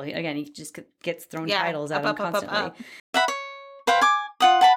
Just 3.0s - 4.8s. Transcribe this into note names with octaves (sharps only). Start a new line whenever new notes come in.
E5 F#5 B5
C#5
B4 C5 F5 G5
G#5 D6
F4 F#5 D#6
F#5 A5 B5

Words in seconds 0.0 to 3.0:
Again, he just gets thrown Yeah, titles out up, of him up, up, up, constantly.